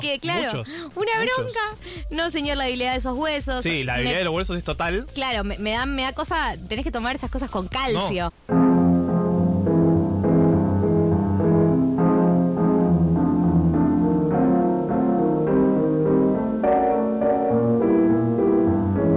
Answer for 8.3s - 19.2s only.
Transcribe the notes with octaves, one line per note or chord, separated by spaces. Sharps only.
C3 F3 G#3 C4
F2
C3 F3 G#3 C4
G2
E3 G#3 C4
G2
E3 G#3 C4
G2
E3 G#3
G2
E3 G#3
C3
F3 G#3 C4 D#4
C3
F3 G#3 C4 D#4
E2
C3 F3 A3 D4
E2
C3 F3 A3 D4
D#3
F#3 A3 C4 F4
D#3
F#3 A3 C4 F4
D#3
G3 C4 D#4
D#3
G3 C4 D#4
A3
C#4 F#4 A#4 D5
A3
C#4 F#4 A#4 D5
A#2
G3 B3 E4 G4
A#2
G3 B3 E4 G4
G2
E3 G#3 C#4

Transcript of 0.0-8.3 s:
Es que, claro, Muchos, una muchos. bronca. No, señor, la debilidad de esos huesos. Sí, la Me- habilidad de los huesos es total. Claro, me, me da, me da cosa. Tenés que tomar esas cosas con calcio.